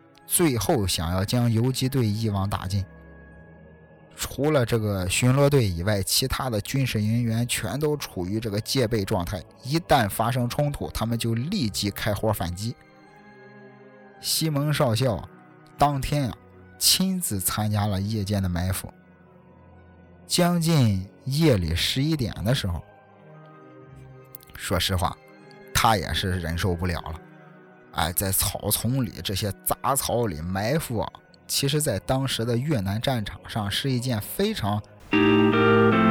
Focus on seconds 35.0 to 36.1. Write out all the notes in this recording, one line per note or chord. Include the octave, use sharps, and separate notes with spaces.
A2 D#4 G4
A2 G4 A#4
F3 A3 C4